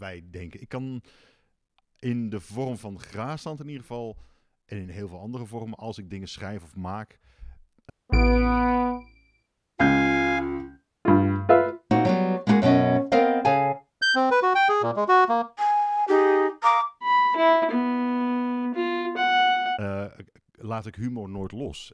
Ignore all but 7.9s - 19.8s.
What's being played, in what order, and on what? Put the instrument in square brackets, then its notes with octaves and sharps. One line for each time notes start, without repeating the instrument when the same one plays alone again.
[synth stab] A1 D7 [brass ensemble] B3
[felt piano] C#2 G6 [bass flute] F4 [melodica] F5 G#5
[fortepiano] G2 F4
F4 B4 E5 F5
[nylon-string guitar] A#2 C4 D#4 F#4
F#3 G3 B3
G#3 A#3 C#4 E4 F#4 G#4
F#2 B2 B3 C#4 D#5
B3 C4 A#4 C5 D#5 F5
C#3 G#4 A4 F5 G#5
[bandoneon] G6
C4
B4
F#4
G5
G#4
A#2
G#3
F#4
A#3
[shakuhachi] G#5
[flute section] D#4 G#4 [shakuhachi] G4
[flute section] F5 D6 D#6 [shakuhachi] A#5
[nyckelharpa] B5
E4
B3
F4
F#5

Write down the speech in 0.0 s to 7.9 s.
wij denken. Ik kan in de vorm van graasland in ieder geval, en in heel veel andere vormen, als ik dingen schrijf of maak,